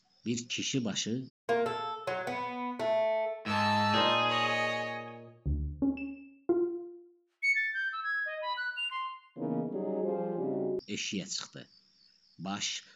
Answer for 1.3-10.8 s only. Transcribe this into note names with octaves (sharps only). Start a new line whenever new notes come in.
A#3
A4
F#3
B3
A3
G#2 A5 E6
A#2 D#4 G#4 C5
C#5 D#5
D2
C#4
E7
F4
C#7
A6
G6
E6
G#6
D#5
B5
F#6
F7
C6
C#3 E3 A#3 B3 C#4 D#4
F#3 G3 C#4 D#4 G#4
F3 G3 G4 G#4 C5
C#3 G3 C4 D#4 F#4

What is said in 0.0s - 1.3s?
bir kişi başı